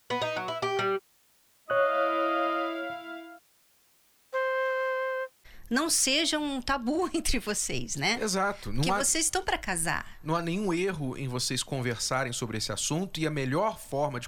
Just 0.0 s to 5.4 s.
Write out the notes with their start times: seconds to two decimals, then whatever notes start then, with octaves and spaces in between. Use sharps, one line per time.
0.10 B3
0.22 D#4
0.36 F#3
0.48 E4
0.62 G4
0.79 G3
1.70 E4 C#5 D#5 F5 F#6
4.33 C5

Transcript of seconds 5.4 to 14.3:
não seja um tabu entre vocês, né? Exato. Não há, vocês estão para casar. Não há nenhum erro em vocês conversarem sobre esse assunto e a melhor forma de